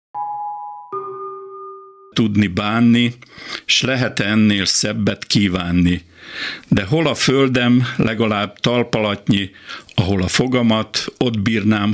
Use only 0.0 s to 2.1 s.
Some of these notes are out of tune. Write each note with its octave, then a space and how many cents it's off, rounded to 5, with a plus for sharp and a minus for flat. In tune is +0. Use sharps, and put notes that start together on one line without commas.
G#5 +0 B5 +0
G4 -20 D#6 -40